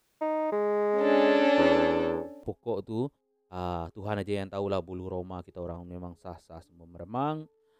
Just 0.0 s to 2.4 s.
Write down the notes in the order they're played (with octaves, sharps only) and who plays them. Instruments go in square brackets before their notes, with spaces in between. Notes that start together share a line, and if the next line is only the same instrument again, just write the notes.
[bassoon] D#4
G#3
[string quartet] C#4 D4 A4
[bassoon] E2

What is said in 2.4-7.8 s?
pokok tu uh, Tuhan aja yang tahulah bulu roma kita orang memang sah-sah semua meremang.